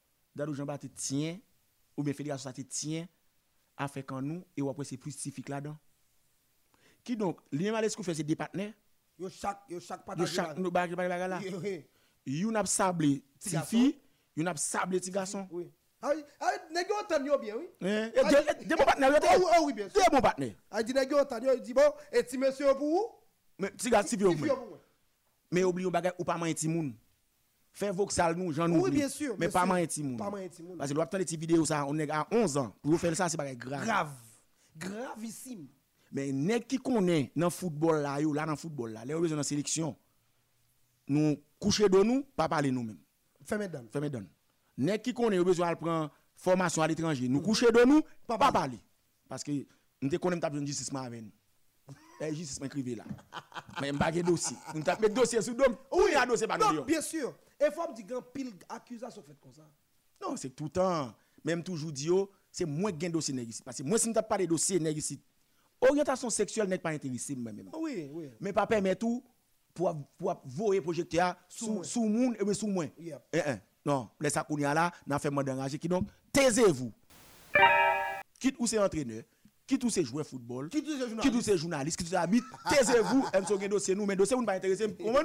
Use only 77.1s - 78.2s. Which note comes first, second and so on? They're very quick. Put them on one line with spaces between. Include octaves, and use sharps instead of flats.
D5 G4 A#5 E5 G#5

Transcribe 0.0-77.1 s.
Dadou Jean-Baptiste tient, ou bien Fédération ça tient, à faire quand nous, et après c'est plus spécifique là-dedans. Qui donc, à ce qu'on fait, c'est des partenaires. Yo chaque yo chaque De partage. chaque, nous, bagarre, bagarre, là. Oui, oui. Yon a sablé Petit ti garçon. fille, yon a sablé ti garçon. Oui. Ah, oui, ah, nèg yo tan yo bien, oui. Hein? Deux- yo te- Ah oui, ah oui, bien sûr. Deux bons partenaires. Ah, dit nèg yo tan yo, il dit bon, et ti monsieur pour vous? Mais moins. fille pour moi. Mais oubliez bagay ou pas man ti moun. Fais voxal nous, j'en Oui, oublie. bien sûr, Mais pas ti moun. Pas man ti moun. Parce que l'on des petites vidéos ça, on est à 11 ans. Pour faire ça c'est bagay grave. Grave. Gravissime. Mais nèg qui connaît dans football là yo, là dans football là, les besoin dans sélection. Nous coucher de nous, pas parler nous même. Fais mes dents. Fais me donne. Nèg qui connaît besoin de prendre formation à l'étranger, nous coucher de nous, pas, Pas parler. Parce que nous te connaît taper justice avec nous. Eh justice m'écrivez là. Mais m'bagé dossier. Nous taper dossier sous dom. Oui, un dossier pas Non, de bien sûr. Et faut dire grand pile accusation fait comme ça. Non, c'est tout le temps. Même toujours dit, c'est moins gain dossier nèg ici. Parce que moi, si je ne pas de dossier nèg ici, orientation sexuelle n'est pas intéressé moi-même. Oui, oui. Mais pas permettre tout pour pour voyer projecteur Sous sous monde et sous moi. Yep. Eh eh. Non, laisse ça kounya là, n'a fait enragé qui donc taisez-vous.